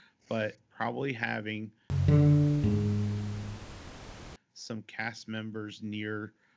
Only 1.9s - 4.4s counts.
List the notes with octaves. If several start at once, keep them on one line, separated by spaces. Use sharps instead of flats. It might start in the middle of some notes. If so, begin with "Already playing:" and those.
Already playing: F#2 C#3
D3
G#2